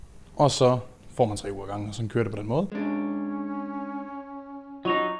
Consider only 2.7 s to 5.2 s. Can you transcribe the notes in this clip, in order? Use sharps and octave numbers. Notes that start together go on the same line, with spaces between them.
G#3 C#4 D4
F#3 D#4 F4 D#5 C#6 F7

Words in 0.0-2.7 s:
og så får man tre uger ad gangen, og sådan kører det på den måde.